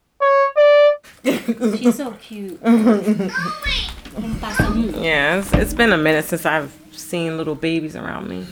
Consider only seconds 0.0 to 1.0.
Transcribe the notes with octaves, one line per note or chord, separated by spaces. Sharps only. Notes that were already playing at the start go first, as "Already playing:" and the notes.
C#5
D5